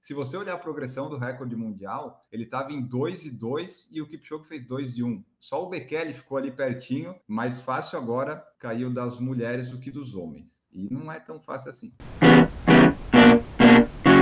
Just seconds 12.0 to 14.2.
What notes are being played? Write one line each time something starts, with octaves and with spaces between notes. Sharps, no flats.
E2 C#3 G3 B3
E2 C#3 G3 B3
B2 A#3 D4
B2 A#3 D4
C#3 F#3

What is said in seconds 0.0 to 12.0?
Se você olhar a progressão do recorde mundial, ele estava em 2 e 2 e o Kipchoge fez 2 e 1. Só o Bekele ficou ali pertinho, mais fácil agora caiu das mulheres do que dos homens. E não é tão fácil assim.